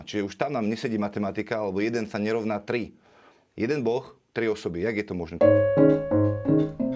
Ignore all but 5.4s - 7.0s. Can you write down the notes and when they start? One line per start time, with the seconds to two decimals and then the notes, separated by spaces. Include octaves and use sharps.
5.41 G#2 C#5
5.77 D#3 G#3 C#4
6.11 G#2
6.45 D#3 G#3 C#4
6.80 C3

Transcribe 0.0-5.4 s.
Čiže už tam nám nesedí matematika, alebo jeden sa nerovná tri. Jeden Boh, tri osoby. Jak je to možné?